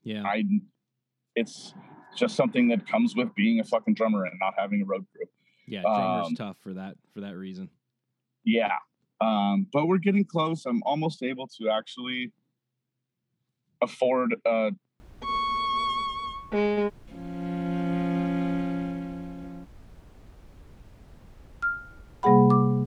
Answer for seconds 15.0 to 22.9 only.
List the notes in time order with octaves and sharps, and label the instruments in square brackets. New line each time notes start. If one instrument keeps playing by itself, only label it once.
[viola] C#6
G#3
[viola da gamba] F3 C#4
[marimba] F6
C3 G3 A#3 G#4 F#5 B5
D6